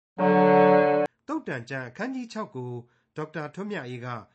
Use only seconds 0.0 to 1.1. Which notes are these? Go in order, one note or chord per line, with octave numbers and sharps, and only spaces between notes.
D3 F#3